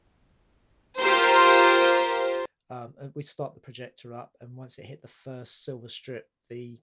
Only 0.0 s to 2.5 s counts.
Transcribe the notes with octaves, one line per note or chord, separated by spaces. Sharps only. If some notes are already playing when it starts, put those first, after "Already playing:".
F4 G4 A#4 C5